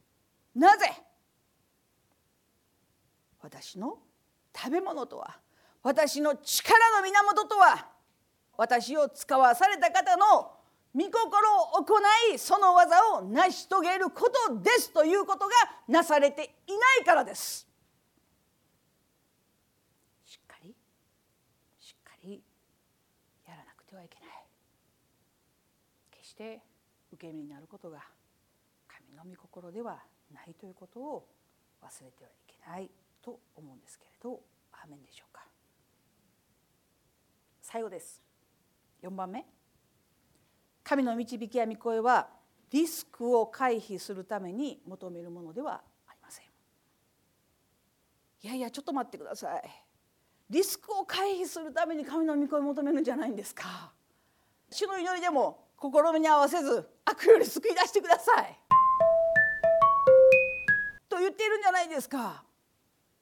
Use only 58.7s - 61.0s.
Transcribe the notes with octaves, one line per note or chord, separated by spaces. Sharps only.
C6
E5
A6
E5
C#6
C5
D#7
G#6